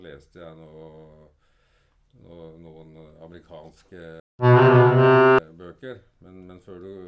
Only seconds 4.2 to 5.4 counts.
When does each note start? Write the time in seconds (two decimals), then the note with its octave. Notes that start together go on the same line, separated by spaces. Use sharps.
4.42 B2
4.56 C3
4.70 B2
4.87 C3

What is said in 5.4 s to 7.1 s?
bøker. Men, men før du